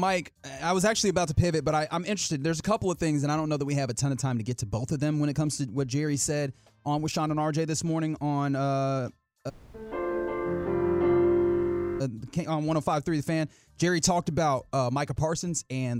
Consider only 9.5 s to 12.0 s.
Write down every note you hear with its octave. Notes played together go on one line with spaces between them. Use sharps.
A3
D4 F4 C5
A3
D4 F4 C5
F2
C3 G3 D4 F4
F2
C3 G3 D4 F4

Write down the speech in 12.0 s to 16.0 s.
on 105.3 The Fan. Jerry talked about uh, Micah Parsons and